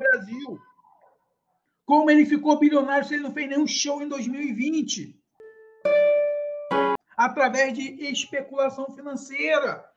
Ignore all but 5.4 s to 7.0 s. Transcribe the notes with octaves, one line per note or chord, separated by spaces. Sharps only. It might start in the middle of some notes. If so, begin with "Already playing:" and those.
Already playing: A4
D5
C#4 G#4 B4